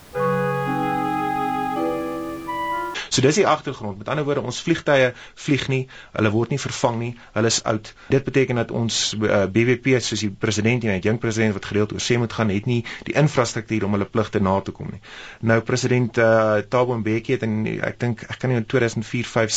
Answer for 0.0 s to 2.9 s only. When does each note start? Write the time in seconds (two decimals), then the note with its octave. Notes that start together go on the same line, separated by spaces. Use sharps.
0.15 C#3 F#3 G#4 B4 C#6
0.68 C4 D#4
1.76 E4 B4 D5
2.48 B5
2.72 F4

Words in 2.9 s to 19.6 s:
So dis die agtergrond. Met ander woorde, ons vliegtye vlieg nie, hulle word nie vervang nie, hulle is oud. Dit beteken dat ons uh, eh, BWP soos die president en die jong president wat gereeld oor see moet gaan het nie die infrastruktuur om hulle pligte na te kom nie. Nou president uh, Thabo Mbeki het in ek dink ek kan nie in 2004, 5,